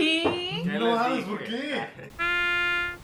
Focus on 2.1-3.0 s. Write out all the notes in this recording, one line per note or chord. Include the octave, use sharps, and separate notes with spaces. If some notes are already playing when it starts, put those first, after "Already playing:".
F4